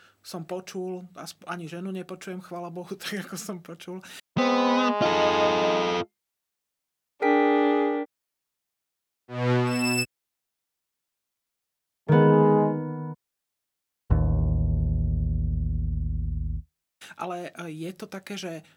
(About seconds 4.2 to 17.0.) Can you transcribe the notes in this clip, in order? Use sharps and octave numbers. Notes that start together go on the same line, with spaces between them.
G#3 B3 C4
D#4 F4 A4
D4 G#4 A#4 G5 B6
B2
E7
D#3 G#3 B3
A1 D#2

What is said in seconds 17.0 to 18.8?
ale e, je to také, že